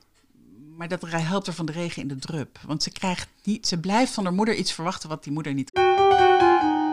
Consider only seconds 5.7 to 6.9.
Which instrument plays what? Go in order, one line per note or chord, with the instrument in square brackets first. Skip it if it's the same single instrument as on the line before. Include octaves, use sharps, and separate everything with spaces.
[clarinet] F#4 [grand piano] G5
[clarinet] G4 [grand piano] G5
[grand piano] F#5
[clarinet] F#4 [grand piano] G5
[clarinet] F4 [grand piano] G#5
[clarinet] D#4 [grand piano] G5